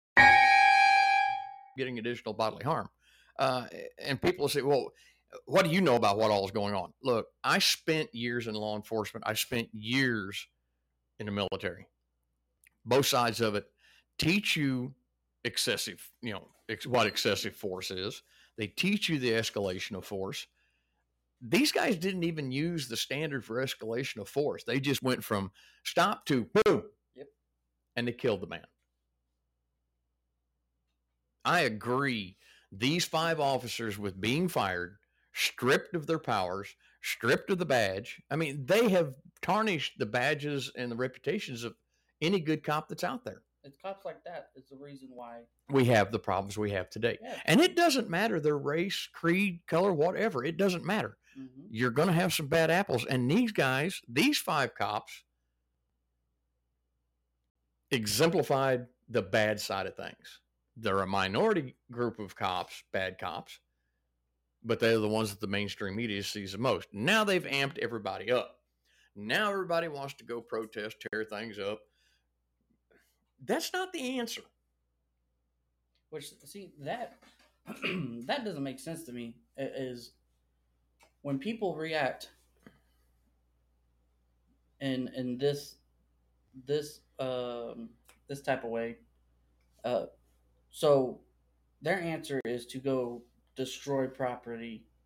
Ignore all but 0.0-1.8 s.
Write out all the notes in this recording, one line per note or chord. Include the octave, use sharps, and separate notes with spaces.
G5 G#5 A#6 C#7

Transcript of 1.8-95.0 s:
getting additional bodily harm. Uh, and people say, "Well, what do you know about what all is going on?" Look, I spent years in law enforcement. I spent years in the military. Both sides of it teach you excessive, you know, ex- what excessive force is. They teach you the escalation of force. These guys didn't even use the standard for escalation of force. They just went from stop to boom. Yep. And they killed the man. I agree. These five officers, with being fired, stripped of their powers, stripped of the badge. I mean, they have tarnished the badges and the reputations of any good cop that's out there. It's cops like that is the reason why. we have the problems we have today. Yeah. And it doesn't matter their race, creed, color, whatever. It doesn't matter. hmm You're going to have some bad apples. And these guys, these five cops, exemplified the bad side of things. They're a minority group of cops, bad cops, but they're the ones that the mainstream media sees the most. Now they've amped everybody up. Now everybody wants to go protest, tear things up. That's not the answer. Which see that that doesn't make sense to me. i- Is when people react in in this this um this type of way. Uh, so their answer is to go destroy property